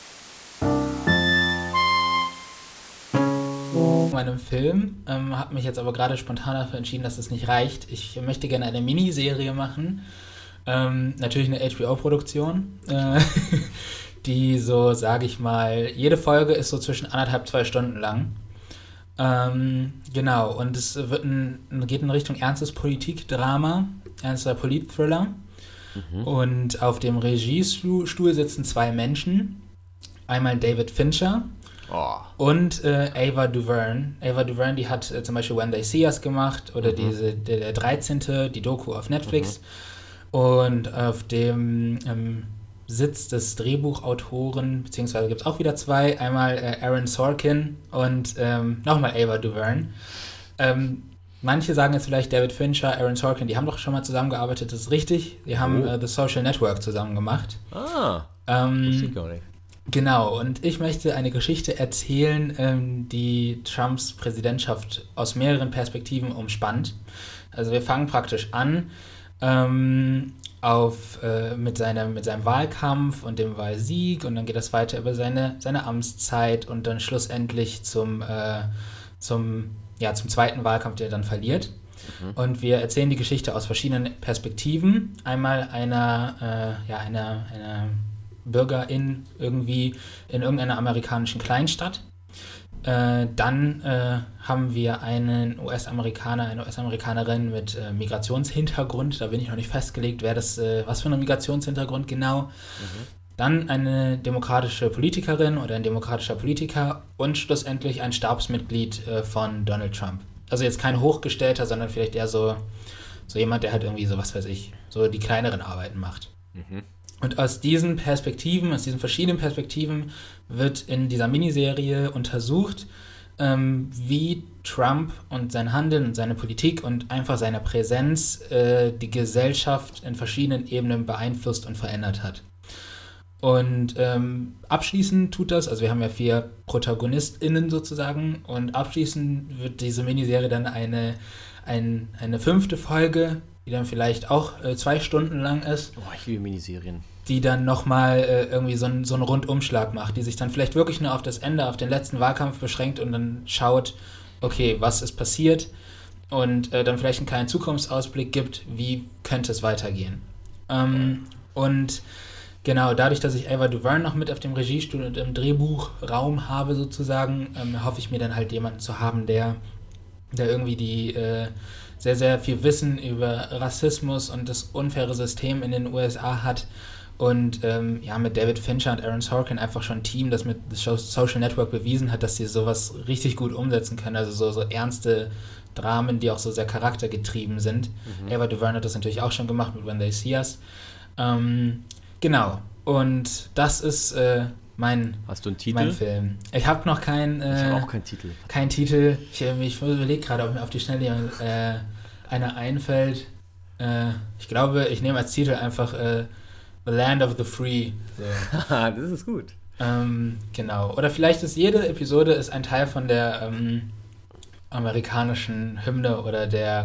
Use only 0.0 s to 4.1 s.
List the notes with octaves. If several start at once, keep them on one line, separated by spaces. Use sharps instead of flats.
C2 D4
F2 A6
C6
C#3 C#4
C3 E3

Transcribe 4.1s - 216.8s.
bei einem Film, ähm, habe mich jetzt aber gerade spontan dafür entschieden, dass es nicht reicht. Ich möchte gerne eine Miniserie machen. Ähm, natürlich eine HBO-Produktion. Äh, die so, sage ich mal, jede Folge ist so zwischen anderthalb, zwei Stunden lang. Ähm, genau, und es wird ein, geht in Richtung ernstes Politikdrama, ernster Politthriller. Mhm. Und auf dem Regiestuhl sitzen zwei Menschen. Einmal David Fincher oh. und äh, Ava DuVerne. Ava DuVerne, die hat äh, zum Beispiel When They See Us gemacht oder mhm. diese, der, der 13., die Doku auf Netflix. Mhm. Und auf dem ähm, Sitz des Drehbuchautoren, beziehungsweise gibt es auch wieder zwei, einmal äh, Aaron Sorkin und ähm, nochmal Ava DuVerne. Ähm, manche sagen jetzt vielleicht David Fincher, Aaron Sorkin, die haben doch schon mal zusammengearbeitet, das ist richtig. Die haben oh. äh, The Social Network zusammen gemacht. Ah, ähm, gar nicht. Genau, und ich möchte eine Geschichte erzählen, ähm, die Trumps Präsidentschaft aus mehreren Perspektiven umspannt. Also wir fangen praktisch an ähm, auf, äh, mit, seinem, mit seinem Wahlkampf und dem Wahlsieg und dann geht das weiter über seine, seine Amtszeit und dann schlussendlich zum, äh, zum, ja, zum zweiten Wahlkampf, der er dann verliert. Mhm. Und wir erzählen die Geschichte aus verschiedenen Perspektiven. Einmal einer, äh, ja, einer, einer Bürgerin irgendwie in irgendeiner amerikanischen Kleinstadt. Äh, dann äh, haben wir einen US-Amerikaner, eine US-Amerikanerin mit äh, Migrationshintergrund. Da bin ich noch nicht festgelegt, wer das, äh, was für ein Migrationshintergrund genau. Mhm. Dann eine demokratische Politikerin oder ein demokratischer Politiker und schlussendlich ein Stabsmitglied äh, von Donald Trump. Also jetzt kein Hochgestellter, sondern vielleicht eher so, so jemand, der halt irgendwie so, was weiß ich, so die kleineren Arbeiten macht. Mhm. Und aus diesen Perspektiven, aus diesen verschiedenen Perspektiven wird in dieser Miniserie untersucht, ähm, wie Trump und sein Handeln und seine Politik und einfach seine Präsenz äh, die Gesellschaft in verschiedenen Ebenen beeinflusst und verändert hat. Und ähm, abschließend tut das, also wir haben ja vier ProtagonistInnen sozusagen, und abschließend wird diese Miniserie dann eine, ein, eine fünfte Folge die dann vielleicht auch äh, zwei Stunden lang ist. Oh, ich liebe Miniserien. Die dann nochmal äh, irgendwie so, ein, so einen Rundumschlag macht, die sich dann vielleicht wirklich nur auf das Ende, auf den letzten Wahlkampf beschränkt und dann schaut, okay, was ist passiert und äh, dann vielleicht einen kleinen Zukunftsausblick gibt, wie könnte es weitergehen. Ähm, und genau, dadurch, dass ich Ava Duverne noch mit auf dem Regiestuhl und im Drehbuchraum habe sozusagen, ähm, hoffe ich mir dann halt jemanden zu haben, der, der irgendwie die äh, sehr, sehr viel Wissen über Rassismus und das unfaire System in den USA hat. Und ähm, ja, mit David Fincher und Aaron Sorkin einfach schon ein Team, das mit Social Network bewiesen hat, dass sie sowas richtig gut umsetzen können. Also so, so ernste Dramen, die auch so sehr charaktergetrieben sind. Mhm. Ava DuVerne hat das natürlich auch schon gemacht mit When They See Us. Ähm, genau. Und das ist äh, mein, Hast du einen Titel? Mein Film. Ich habe noch keinen. Äh, ich habe auch keinen Titel. Kein Titel. Ich, äh, ich überlege gerade, ob mir auf die Schnelle äh, einer einfällt. Äh, ich glaube, ich nehme als Titel einfach äh, The Land of the Free. So. das ist gut. Ähm, genau. Oder vielleicht ist jede Episode ist ein Teil von der ähm, amerikanischen Hymne oder der